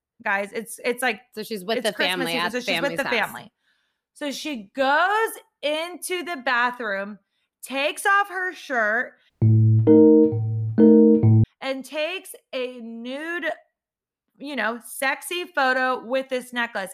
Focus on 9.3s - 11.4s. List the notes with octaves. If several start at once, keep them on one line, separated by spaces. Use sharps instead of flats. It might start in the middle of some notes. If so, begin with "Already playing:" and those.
A2
A3 D#4 A#4
A2
A3 D#4 A#4
A2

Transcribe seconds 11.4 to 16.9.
and takes a nude, you know, sexy photo with this necklace.